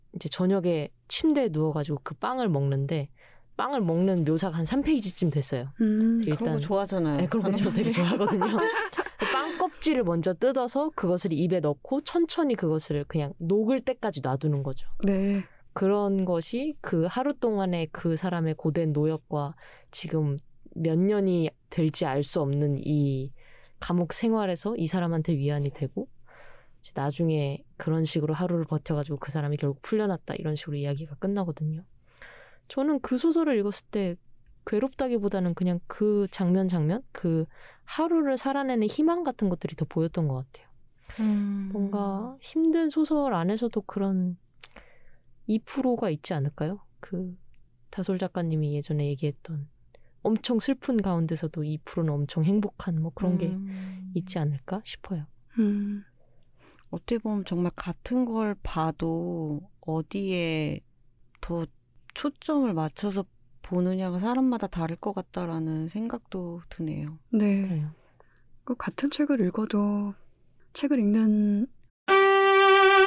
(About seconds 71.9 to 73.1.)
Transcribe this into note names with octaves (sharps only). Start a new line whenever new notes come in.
G4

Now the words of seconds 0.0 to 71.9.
이제 저녁에 침대에 누워가지고 그 빵을 먹는데 빵을 먹는 묘사가 한 3페이지쯤 됐어요. 음, 일단 그런 거 좋아하잖아요. 네, 그런 거저 되게 좋아하거든요. 빵 껍질을 먼저 뜯어서 그것을 입에 넣고 천천히 그것을 그냥 녹을 때까지 놔두는 거죠. 네. 그런 것이 그 하루 동안의 그 사람의 고된 노역과 지금 몇 년이 될지 알수 없는 이 감옥 생활에서 이 사람한테 위안이 되고 나중에 그런 식으로 하루를 버텨가지고 그 사람이 결국 풀려났다 이런 식으로 이야기가 끝나거든요. 저는 그 소설을 읽었을 때 괴롭다기보다는 그냥 그 장면 장면 그 하루를 살아내는 희망 같은 것들이 더 보였던 것 같아요. 음. 뭔가 힘든 소설 안에서도 그런 2%가 있지 않을까요? 그 다솔 작가님이 예전에 얘기했던 엄청 슬픈 가운데서도 2%는 엄청 행복한 뭐 그런 게 음. 있지 않을까 싶어요. 음, 어떻게 보면 정말 같은 걸 봐도 어디에 더 초점을 맞춰서 보느냐가 사람마다 다를 것 같다라는 생각도 드네요. 네. 그래요. 그 같은 책을 읽어도 책을 읽는